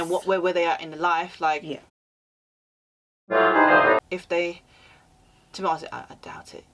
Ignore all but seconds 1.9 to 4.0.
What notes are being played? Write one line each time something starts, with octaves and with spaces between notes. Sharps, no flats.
A2 E3 F#3 G3 F4
D#4 G4 G#4 B4 C5
D2 G2 C3 F3 C5 D#5
A2 G3 B3 D4 D#4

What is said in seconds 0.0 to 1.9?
And what where where they are in life. Like Yeah.